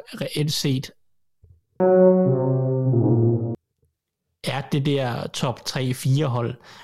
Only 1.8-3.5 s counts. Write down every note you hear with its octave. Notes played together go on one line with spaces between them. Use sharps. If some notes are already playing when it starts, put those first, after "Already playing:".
Already playing: F#3
C3
C3
A#2
G#2
A#2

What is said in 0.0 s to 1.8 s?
reelt set